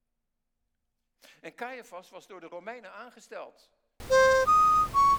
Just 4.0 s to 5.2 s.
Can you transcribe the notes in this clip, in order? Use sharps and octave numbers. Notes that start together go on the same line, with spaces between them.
C5
D#6
C#6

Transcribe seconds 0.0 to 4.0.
En Caiaphas was door de Romeinen aangesteld.